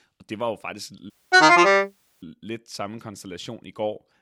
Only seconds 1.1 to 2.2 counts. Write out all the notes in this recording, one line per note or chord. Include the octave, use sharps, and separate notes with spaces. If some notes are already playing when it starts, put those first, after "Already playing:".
F#4
D#3
F4
F3
G3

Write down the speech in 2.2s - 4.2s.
lidt samme konstellation i går.